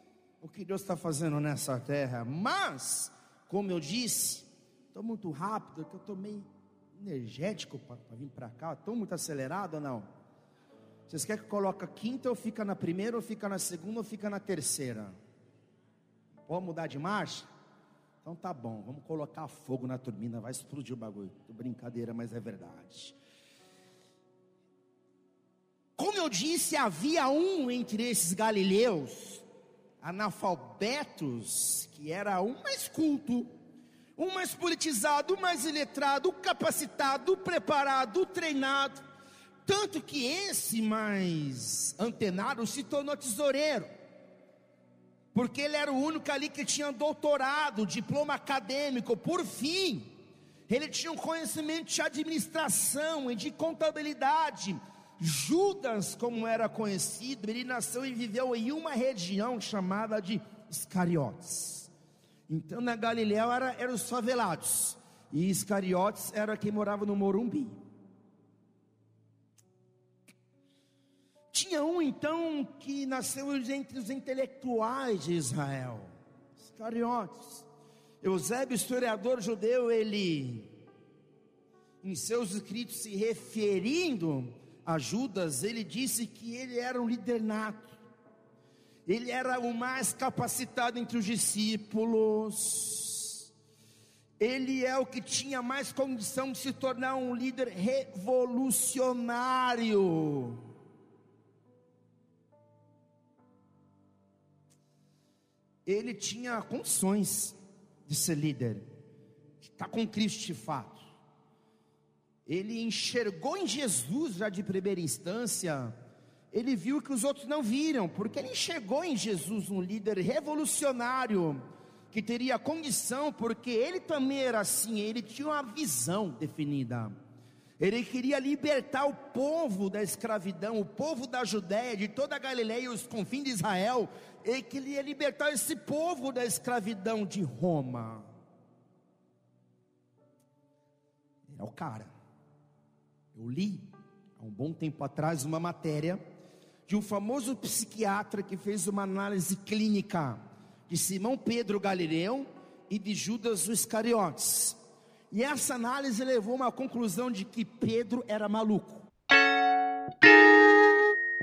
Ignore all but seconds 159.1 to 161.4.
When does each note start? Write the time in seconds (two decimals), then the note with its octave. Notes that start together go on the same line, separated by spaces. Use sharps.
159.31 C#4 A4 F#5
160.23 D#4 F4 G#4 A4 A#6